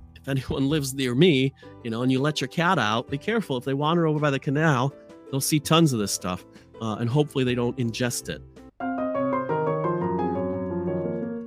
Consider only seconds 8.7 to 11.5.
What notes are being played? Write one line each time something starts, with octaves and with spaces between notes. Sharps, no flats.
C4 F5 F6
C4 D#5 D#6
C3 C#5 C#6
C3 C5 C6
D#3 A#4 A#5
D#3 C#5 C#6
F3 C5 C6
F#2 A#4 A#5
C4 G#4 G#5
F#2 C#5
F#2
F3
D#3 C#5
A#3
A#3